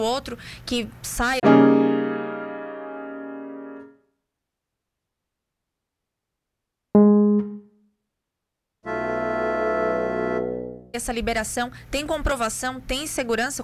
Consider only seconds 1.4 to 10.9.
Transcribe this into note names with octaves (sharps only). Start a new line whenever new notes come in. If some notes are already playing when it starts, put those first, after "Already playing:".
C#3 G3 A#3 C#4 D#4 G#4
G#3
B1 A3 F4 E5